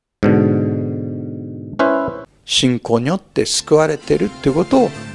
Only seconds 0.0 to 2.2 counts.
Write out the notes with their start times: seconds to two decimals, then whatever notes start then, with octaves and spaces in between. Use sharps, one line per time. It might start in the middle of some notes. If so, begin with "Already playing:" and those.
0.23 G#2 B2 D3
1.79 C#4 E4 B4 C5 E5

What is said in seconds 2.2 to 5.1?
信仰によって救われているということを